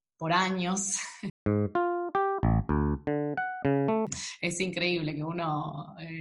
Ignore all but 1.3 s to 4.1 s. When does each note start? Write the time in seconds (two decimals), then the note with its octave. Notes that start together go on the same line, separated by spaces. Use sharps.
1.46 G#2
1.75 F4
2.15 G4
2.43 A1
2.69 D2
3.07 D3
3.37 F#5
3.65 C#3
3.88 A3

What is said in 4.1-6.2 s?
es increíble que uno